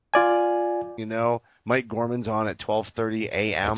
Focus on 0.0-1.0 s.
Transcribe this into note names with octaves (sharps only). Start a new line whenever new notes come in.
F4 D5 G#5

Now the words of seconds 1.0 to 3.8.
you know, Mike Gorman's on at twelve thirty a.m.